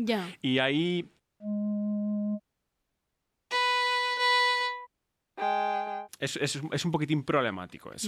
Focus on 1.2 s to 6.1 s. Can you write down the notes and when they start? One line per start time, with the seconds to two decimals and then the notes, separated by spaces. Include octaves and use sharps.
1.42 G#3
3.51 B4
4.18 B4
5.38 G#3 G5